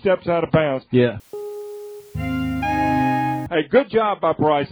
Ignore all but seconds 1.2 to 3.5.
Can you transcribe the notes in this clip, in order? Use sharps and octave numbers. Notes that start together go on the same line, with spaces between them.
G#4
D#2 G#2 D#3 C4 F5
C3 D#4 G#5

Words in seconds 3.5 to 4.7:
Hey, good job by Bryce.